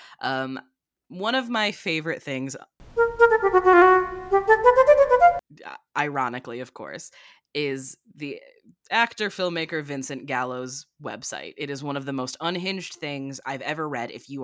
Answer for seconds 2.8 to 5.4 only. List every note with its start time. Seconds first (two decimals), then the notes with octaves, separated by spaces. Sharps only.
2.97 A#4
3.19 A#4
3.30 A4
3.42 G4
3.53 F#4
3.65 F#4
3.73 F4
3.82 F#4
4.31 G4
4.48 A4
4.64 B4
4.76 C5
4.87 D5
4.98 C#5
5.10 B4
5.20 F5